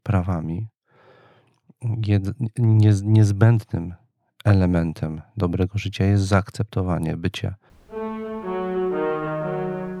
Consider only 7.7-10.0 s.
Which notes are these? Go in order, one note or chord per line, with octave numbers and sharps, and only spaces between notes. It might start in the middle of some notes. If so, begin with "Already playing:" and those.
A3
F#3
D#3
F#3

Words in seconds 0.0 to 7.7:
prawami. niezbędnym elementem dobrego życia jest zaakceptowanie bycia